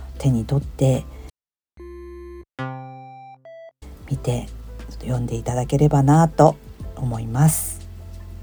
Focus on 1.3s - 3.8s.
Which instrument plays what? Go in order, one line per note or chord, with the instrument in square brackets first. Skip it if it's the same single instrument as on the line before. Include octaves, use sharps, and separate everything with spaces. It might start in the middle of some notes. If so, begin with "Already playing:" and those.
[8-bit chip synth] C2 F4
[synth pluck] C3 [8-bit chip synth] G5
[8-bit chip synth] E5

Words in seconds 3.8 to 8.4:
みて読んでいただければなと思います。